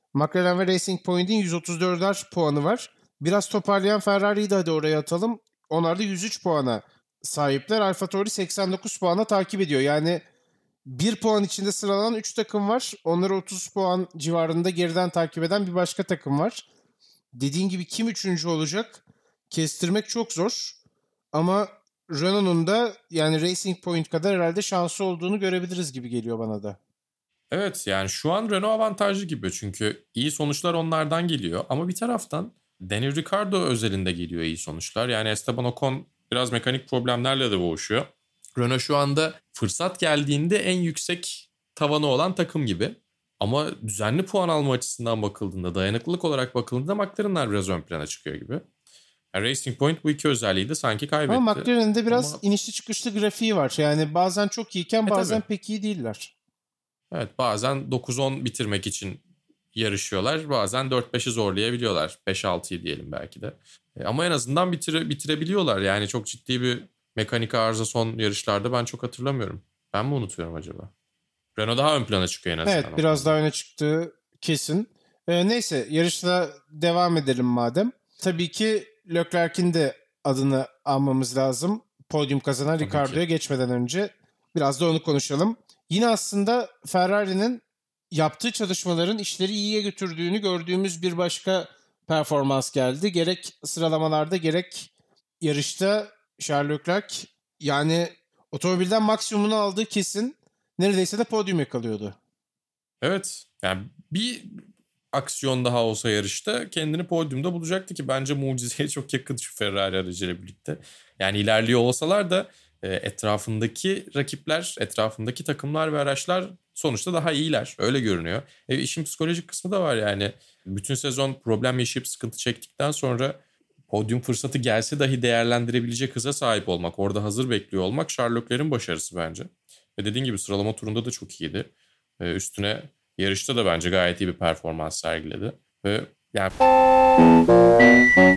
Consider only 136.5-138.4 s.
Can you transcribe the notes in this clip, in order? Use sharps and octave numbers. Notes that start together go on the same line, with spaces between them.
C4 A5
E2
A#2 F3
B2 B6
F#2 F#3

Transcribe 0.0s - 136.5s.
McLaren ve Racing Point'in 134'er puanı var. Biraz toparlayan Ferrari'yi de hadi oraya atalım. Onlar da 103 puana sahipler. Alfa Tauri 89 puana takip ediyor. Yani bir puan içinde sıralanan 3 takım var. Onları 30 puan civarında geriden takip eden bir başka takım var. Dediğin gibi kim üçüncü olacak? Kestirmek çok zor. Ama Renault'un da yani Racing Point kadar herhalde şansı olduğunu görebiliriz gibi geliyor bana da. Evet yani şu an Renault avantajlı gibi çünkü iyi sonuçlar onlardan geliyor. Ama bir taraftan Daniel Ricciardo özelinde geliyor iyi sonuçlar. Yani Esteban Ocon biraz mekanik problemlerle de boğuşuyor. Renault şu anda fırsat geldiğinde en yüksek tavanı olan takım gibi. Ama düzenli puan alma açısından bakıldığında, dayanıklılık olarak bakıldığında McLaren'lar biraz ön plana çıkıyor gibi. Yani Racing Point bu iki özelliği de sanki kaybetti. Ama McLaren'in de biraz Ama- inişli çıkışlı grafiği var. Yani bazen çok iyiyken E, bazen tabii. pek iyi değiller. Evet bazen 9-10 bitirmek için yarışıyorlar. Bazen 4-5'i zorlayabiliyorlar. 5-6'yı diyelim belki de. E, Ama en azından bitire, bitirebiliyorlar. Yani çok ciddi bir mekanik arıza son yarışlarda ben çok hatırlamıyorum. Ben mi unutuyorum acaba? Renault daha ön plana çıkıyor en azından. Evet biraz daha öne çıktığı kesin. Ee, neyse yarışla devam edelim madem. Tabii ki Leclerc'in de adını almamız lazım. Podyum kazanan Ricardo'ya geçmeden önce biraz da onu konuşalım. Yine aslında Ferrari'nin yaptığı çalışmaların işleri iyiye götürdüğünü gördüğümüz bir başka performans geldi. Gerek sıralamalarda gerek yarışta Charles Leclerc yani otomobilden maksimumunu aldığı kesin neredeyse de podyum yakalıyordu. Evet. Yani bir aksiyon daha olsa yarışta kendini podyumda bulacaktı ki bence mucizeye çok yakın şu Ferrari aracıyla birlikte. Yani ilerliyor olsalar da e, etrafındaki rakipler, etrafındaki takımlar ve araçlar sonuçta daha iyiler. Öyle görünüyor. E, işin psikolojik kısmı da var yani. Bütün sezon problem yaşayıp sıkıntı çektikten sonra podyum fırsatı gelse dahi değerlendirebilecek hıza sahip olmak, orada hazır bekliyor olmak Charles Leclerc'in başarısı bence. Ve dediğin gibi sıralama turunda da çok iyiydi. Üstüne yarışta da bence gayet iyi bir performans sergiledi. Ve yani